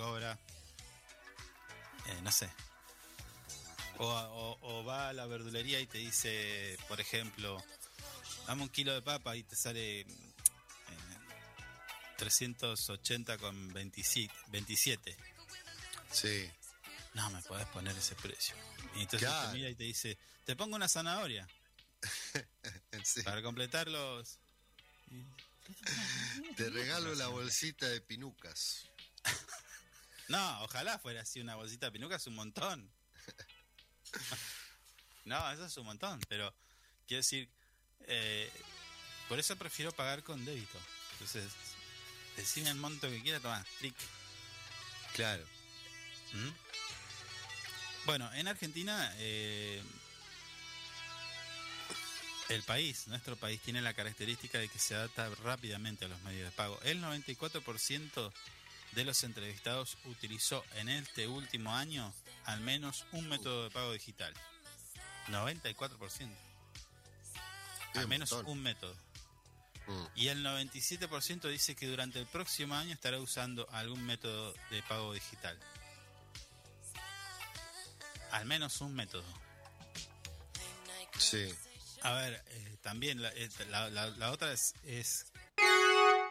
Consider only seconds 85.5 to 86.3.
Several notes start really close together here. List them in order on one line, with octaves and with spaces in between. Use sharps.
G#4 F#4 F#5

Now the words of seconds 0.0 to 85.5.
cobra, eh, no sé. O, o- o va a la verdulería y te dice, por ejemplo, dame un kilo de papa y te sale eh, 380 con 27. 27. Sí, No me podés poner ese precio. Y entonces Claro. te mira y te dice, te pongo una zanahoria sí. para completar los... Te regalo la bolsita de pinucas. No, ojalá fuera así una bolsita de pinuca, es un montón. No, eso es un montón, pero quiero decir, eh, por eso prefiero pagar con débito. Entonces, decime el monto que quiera, toma, clic. Claro. ¿Mm? Bueno, en Argentina, eh, el país, nuestro país, tiene la característica de que se adapta rápidamente a los medios de pago. El 94% de los entrevistados utilizó en este último año al menos un método de pago digital. 94%. Al menos un método. Mm. Y el 97% dice que durante el próximo año estará usando algún método de pago digital. Al menos un método. Sí. A ver, eh, también la, eh, la- la- la otra es, es